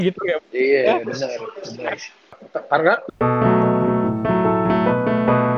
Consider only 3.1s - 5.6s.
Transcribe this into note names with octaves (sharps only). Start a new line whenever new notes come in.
B2 A4
F#3 A3
B2
F#3
A3
A2
F#3 A3
A2 A4
F#3 A3
B2 B4
A3
B2 B4